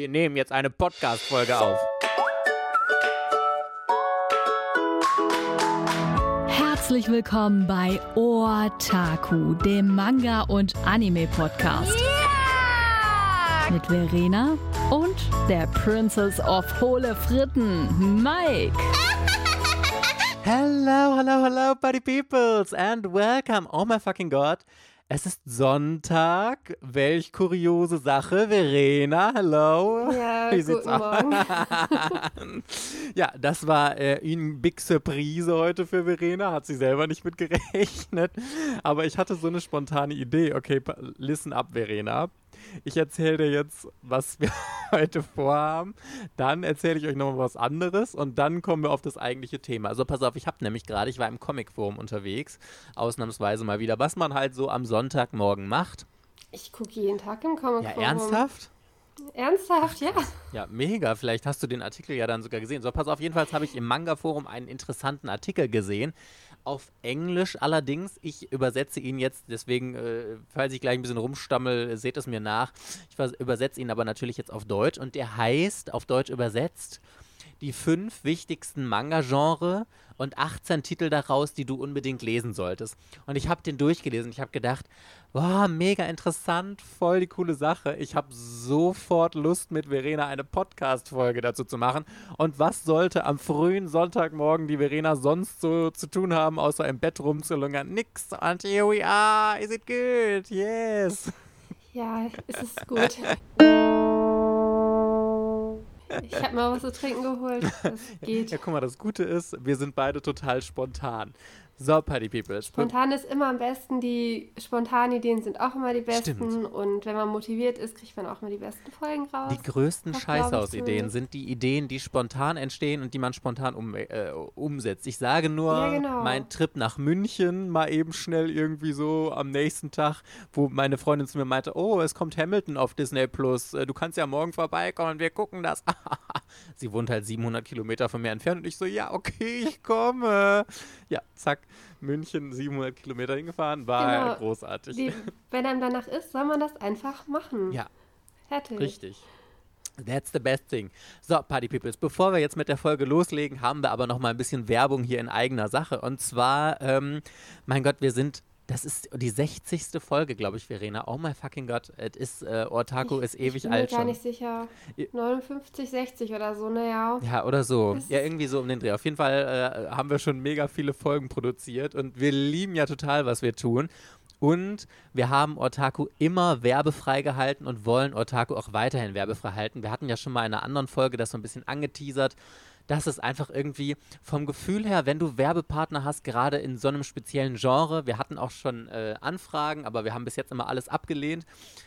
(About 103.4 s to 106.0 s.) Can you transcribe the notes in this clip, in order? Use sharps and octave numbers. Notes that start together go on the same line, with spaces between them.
A3 D#4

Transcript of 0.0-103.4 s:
Wir nehmen jetzt eine Podcast-Folge auf. Herzlich willkommen bei Otaku, dem Manga- und Anime-Podcast. Mit Verena und der Princess of Hohle Fritten, Mike. Hello, hello, hello, Buddy Peoples and welcome. Oh my fucking God. Es ist Sonntag. Welch kuriose Sache. Verena, hello. Ja, Wie sieht's aus? Ja, das war äh, eine Big Surprise heute für Verena. Hat sie selber nicht mit gerechnet. Aber ich hatte so eine spontane Idee. Okay, listen up, Verena. Ich erzähle dir jetzt, was wir heute vorhaben. Dann erzähle ich euch nochmal was anderes und dann kommen wir auf das eigentliche Thema. Also pass auf, ich habe nämlich gerade, ich war im Comicforum unterwegs, ausnahmsweise mal wieder, was man halt so am Sonntagmorgen macht. Ich gucke jeden Tag im Comic Ja, Forum. ernsthaft? Ernsthaft, ja. Ja, mega. Vielleicht hast du den Artikel ja dann sogar gesehen. So, pass auf, jedenfalls habe ich im Manga-Forum einen interessanten Artikel gesehen. Auf Englisch allerdings. Ich übersetze ihn jetzt, deswegen, äh, falls ich gleich ein bisschen rumstammel, seht es mir nach. Ich übersetze ihn aber natürlich jetzt auf Deutsch. Und der heißt, auf Deutsch übersetzt, die fünf wichtigsten Manga-Genre und 18 Titel daraus, die du unbedingt lesen solltest. Und ich habe den durchgelesen. Ich habe gedacht, wow, mega interessant, voll die coole Sache. Ich habe sofort Lust, mit Verena eine Podcast-Folge dazu zu machen. Und was sollte am frühen Sonntagmorgen die Verena sonst so zu tun haben, außer im Bett rumzulungern? Nix. Und here we are. Is it good? Yes. Ja, es ist gut.